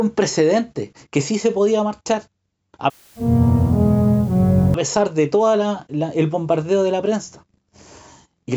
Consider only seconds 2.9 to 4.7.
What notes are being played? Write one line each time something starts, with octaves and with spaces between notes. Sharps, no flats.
F#1 E2 B2 A#3
G#3
G#1 F#2 C#3 F#3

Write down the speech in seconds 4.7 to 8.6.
pesar de todo el bombardeo de la prensa. Y